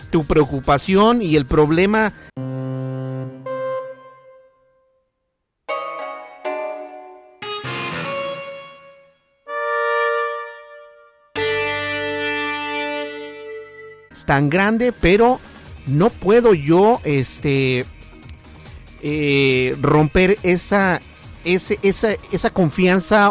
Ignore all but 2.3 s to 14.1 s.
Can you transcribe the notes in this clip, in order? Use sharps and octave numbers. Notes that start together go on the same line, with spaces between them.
C3
C5
E3 C#5 D#5
C#4 F#4
G#3 D4 F#4 D#5 F#5
G#4
C2 F4
E2
C#5
A#4 D5
G1 D4 A4 B6